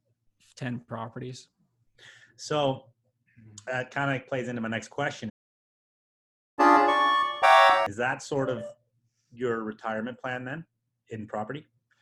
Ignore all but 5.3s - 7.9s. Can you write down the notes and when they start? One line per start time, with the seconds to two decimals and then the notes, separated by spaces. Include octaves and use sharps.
6.59 C#4 D4 F4 G#4 D5 A5
6.88 D5 C#6
7.43 C#5 E5 F#5 G5 A#5 D6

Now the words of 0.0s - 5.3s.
ten properties. So that kind of plays into my next question.